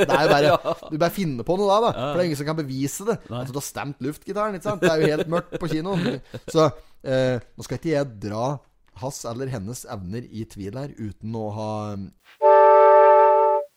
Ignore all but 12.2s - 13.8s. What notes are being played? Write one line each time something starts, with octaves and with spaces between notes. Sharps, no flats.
G4 A4 D5 A5